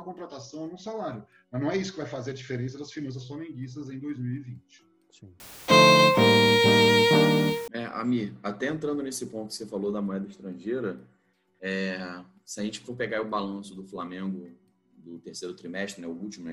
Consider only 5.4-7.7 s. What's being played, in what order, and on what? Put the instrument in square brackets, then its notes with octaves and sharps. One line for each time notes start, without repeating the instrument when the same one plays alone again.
[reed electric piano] D3 F3 A3 D#4 [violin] C5
[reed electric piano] A2 G3 A#3 D#4 [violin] A#4
[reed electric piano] A2 G3 A#3 D#4
D#3 G3 A#3 D4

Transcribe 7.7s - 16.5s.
É, Amir, até entrando nesse ponto que você falou da moeda estrangeira, é, se a gente for pegar o balanço do Flamengo do terceiro trimestre, né, o último né,